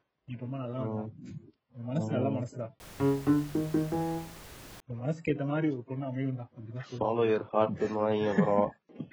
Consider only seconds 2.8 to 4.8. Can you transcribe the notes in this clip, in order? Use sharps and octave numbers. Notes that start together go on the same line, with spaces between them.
C#3
D3
D#3
D#3
E3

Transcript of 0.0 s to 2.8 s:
நீ ரொம்ப நல்லா மனசு நல்ல மனசுடா.